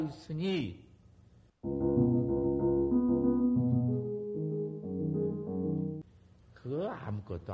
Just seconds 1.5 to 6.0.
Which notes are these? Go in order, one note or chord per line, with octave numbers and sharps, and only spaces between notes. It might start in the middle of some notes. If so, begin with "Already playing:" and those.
C#2
C#2
B2
C#2
C#2
C#2
C#2
G#3
B3
C#2
B3
B3
B2
B2
G#3
G#3
G#3
D#3
G#3
G#3
F#2
D#3
G#3
G#3
F#2
D#3